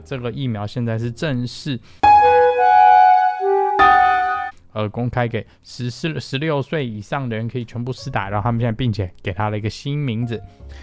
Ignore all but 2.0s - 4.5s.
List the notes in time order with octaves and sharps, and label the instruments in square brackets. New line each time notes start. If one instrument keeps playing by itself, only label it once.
[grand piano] G#5
[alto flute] B4
F#5
G4
[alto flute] F#5 [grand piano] G5 D#6 A6